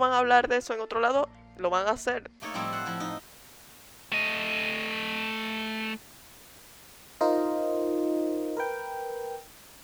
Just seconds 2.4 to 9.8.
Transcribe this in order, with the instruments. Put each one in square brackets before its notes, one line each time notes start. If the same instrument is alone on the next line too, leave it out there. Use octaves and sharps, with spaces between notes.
[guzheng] A3 A#3 D#4 A4 C#5
A2 F3 G3 A3 C4 E4
C5 F#5
F3 E4
D#4
[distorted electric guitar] A3 D#5
[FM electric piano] D#4 F4 A#4 C5 D#5
A#4 B4 G5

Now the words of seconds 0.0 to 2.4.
van a hablar de eso en otro lado, lo van a hacer.